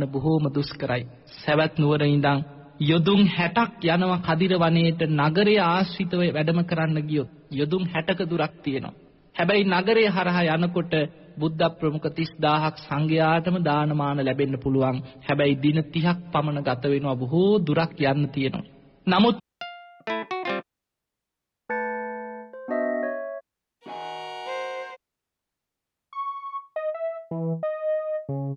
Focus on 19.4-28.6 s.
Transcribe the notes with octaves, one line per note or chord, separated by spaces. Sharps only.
F5
A3 E4
F#4
G3 C4 F4
A3 B4 A5 G6 A6 C#7
C5
B3 D4 F#4 D#5 E5
C#5 E5
F#4 A#4 D#5 F#5 G#5
C5
C#6
D#5
E5
E3
D#5
C#3